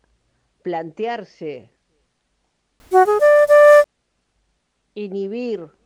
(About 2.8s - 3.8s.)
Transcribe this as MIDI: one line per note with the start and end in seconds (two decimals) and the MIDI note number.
2.92 3.05 66
3.06 3.18 68
3.20 3.44 74
3.48 3.80 74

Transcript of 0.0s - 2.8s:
plantearse